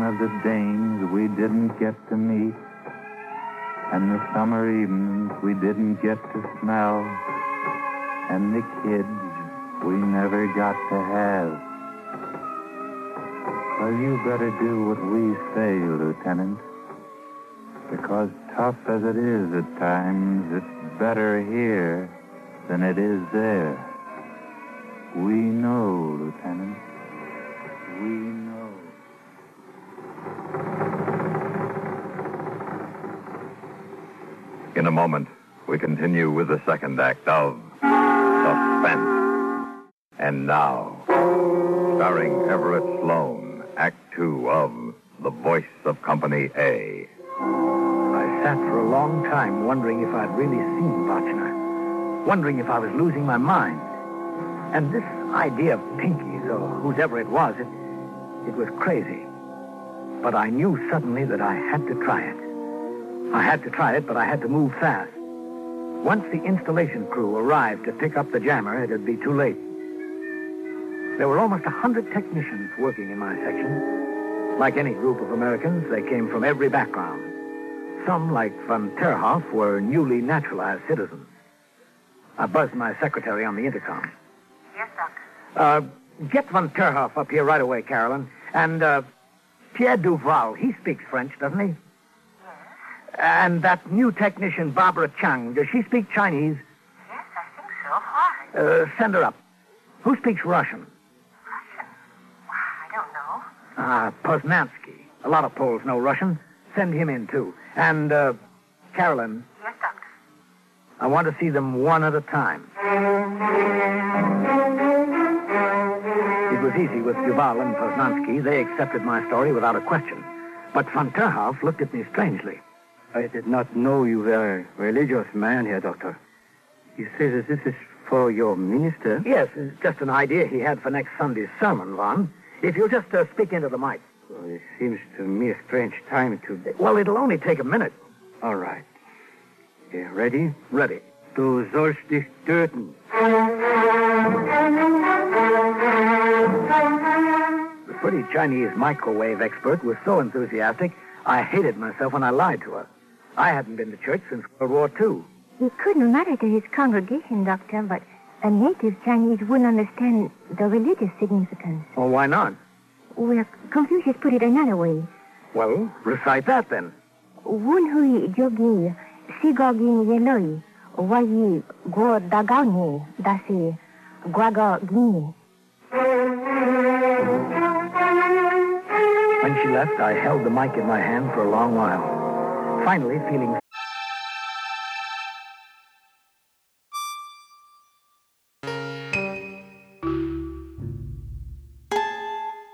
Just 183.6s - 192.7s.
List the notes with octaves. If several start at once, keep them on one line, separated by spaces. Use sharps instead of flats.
G5 A5 E6
D6
C#3 A#4
G3 D#7
C#2 E4 F#4
G#1 C#2 A#2
G#4 A5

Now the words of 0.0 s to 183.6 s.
of the dames we didn't get to meet and the summer evenings we didn't get to smell and the kids we never got to have. Well, you better do what we say, Lieutenant. Because tough as it is at times, it's better here than it is there. We know, Lieutenant. We know. In a moment, we continue with the second act of Suspense. And now, starring Everett Sloan, Act Two of The Voice of Company A. I sat for a long time wondering if I'd really seen Botchner. Wondering if I was losing my mind. And this idea of Pinky's, or whoever it was, it, it was crazy. But I knew suddenly that I had to try it. I had to try it, but I had to move fast. Once the installation crew arrived to pick up the jammer, it'd be too late. There were almost a hundred technicians working in my section. Like any group of Americans, they came from every background. Some, like von Terhoff, were newly naturalized citizens. I buzzed my secretary on the intercom. Yes, Doctor. Uh, get von Terhoff up here right away, Carolyn. And, uh, Pierre Duval, he speaks French, doesn't he? And that new technician, Barbara Chang, does she speak Chinese? Yes, I think so. Why? Uh, send her up. Who speaks Russian? Russian? Why, I don't know. Ah, Poznansky. A lot of Poles know Russian. Send him in, too. And, uh, Carolyn, Yes, Doctor. I want to see them one at a time. It was easy with Duval and Poznansky. They accepted my story without a question. But von Terhoff looked at me strangely. I did not know you were a religious man here, Doctor. You say that this is for your minister? Yes, it's just an idea he had for next Sunday's sermon, Von. If you'll just uh, speak into the mic. Well, it seems to me a strange time to... Well, it'll only take a minute. All right. Okay, ready? Ready. Du sollst dich töten. The pretty Chinese microwave expert was so enthusiastic, I hated myself when I lied to her. I hadn't been to church since World War II. He couldn't matter to his congregation, Doctor, but a native Chinese wouldn't understand the religious significance. Well, why not? Well, Confucius put it another way. Well, recite that then. Wun hui jogi, sigogin yeloi, wayi go dagauni, dasi, guaga gini. When she left, I held the mic in my hand for a long while. Finally, feeling